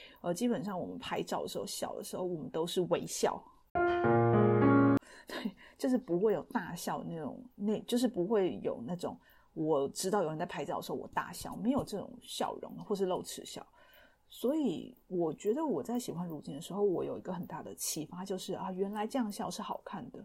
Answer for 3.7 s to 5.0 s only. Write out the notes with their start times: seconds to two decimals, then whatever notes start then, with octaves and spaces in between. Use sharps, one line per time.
3.75 F4
4.04 A#2
4.33 G#3
4.62 C#4